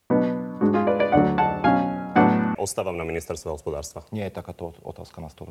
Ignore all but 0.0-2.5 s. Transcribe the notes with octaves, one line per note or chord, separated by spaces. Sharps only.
B2 F#3 B3 D4
G#2 G#3 D4 F#4
F4 G#4
B4 D5
B4 D5
D2 D3 F#3 D5 F#5
F#5 A5
B2 F#3 C#4 F5 G#5
A2 F#3 B3 D4 F#5 A5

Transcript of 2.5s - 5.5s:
ostávam na ministerstve hospodárstva. Nie je takáto otázka na stole